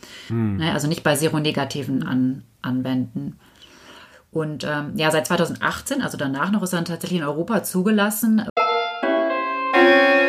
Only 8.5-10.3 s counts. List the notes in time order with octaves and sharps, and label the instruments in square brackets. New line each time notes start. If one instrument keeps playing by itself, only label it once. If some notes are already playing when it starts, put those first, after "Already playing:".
[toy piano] A#4 A5 [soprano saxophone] F5
[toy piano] C#4 G4 C#5 [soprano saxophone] E4
[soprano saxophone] C5
[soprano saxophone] C4 [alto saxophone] C#4 [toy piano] F4 F#5